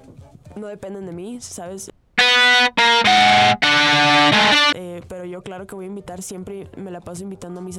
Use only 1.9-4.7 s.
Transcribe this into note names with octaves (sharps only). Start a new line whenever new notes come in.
B3 B4
A#3
G#3 F#5
D4 F#5
G#3 A3
D4 D5